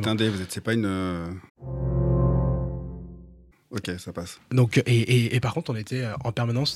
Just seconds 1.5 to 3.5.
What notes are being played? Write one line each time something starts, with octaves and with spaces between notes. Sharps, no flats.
B1 F2 C3 F3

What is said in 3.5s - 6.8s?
Ok, ça passe. Donc, et, et, et par contre, on était euh, en permanence.